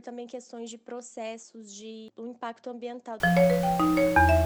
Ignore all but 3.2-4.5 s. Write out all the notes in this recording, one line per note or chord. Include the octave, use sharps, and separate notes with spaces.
F3
C#5
B4
G5
D#4
C#5
E2
E5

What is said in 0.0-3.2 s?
também questões de processos, de o impacto ambiental